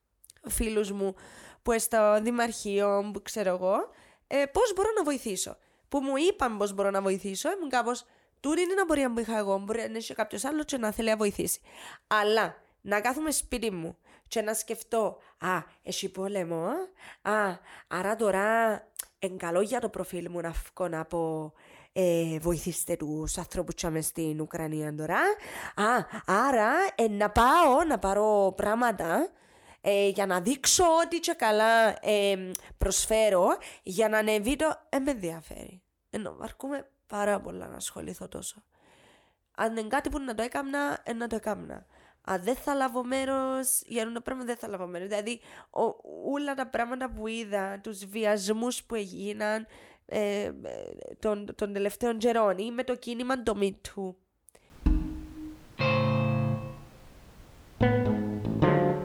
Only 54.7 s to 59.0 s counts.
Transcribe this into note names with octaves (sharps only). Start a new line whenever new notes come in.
D#4
A2 C#3 C5
A2 B3
G#2
A1
D3 F3 F#3 G#3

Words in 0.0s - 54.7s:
φίλους μου που είναι στο δημαρχείο, που ξέρω εγώ, ε, πώς μπορώ να βοηθήσω. Που μου είπαν πώς μπορώ να βοηθήσω, ήμουν κάπως, τούτη είναι ένα πορεία που είχα εγώ, μπορεί να έχει κάποιος άλλος και να θέλει να βοηθήσει. Αλλά να κάθομαι σπίτι μου και να σκεφτώ, α, έχει πόλεμο, α, άρα τώρα εν καλό για το προφίλ μου να βγω να πω ε, βοηθήστε τους ανθρώπους που στην Ουκρανία τώρα. Α, άρα ε, να πάω να πάρω πράγματα ε, για να δείξω ότι και καλά ε, προσφέρω για να ανεβεί το... Ε, με ενδιαφέρει. Ενώ αρκούμε πάρα πολλά να ασχοληθώ τόσο. Αν είναι κάτι που να το έκαμνα, ε, να το έκαμνα. Αν δεν θα λάβω μέρος, για ένα πράγμα δεν θα λάβω μέρος. Δηλαδή, ο, όλα τα πράγματα που είδα, τους βιασμούς που έγιναν ε, ε, των, των τελευταίων καιρών ή με το κίνημα το Me Too,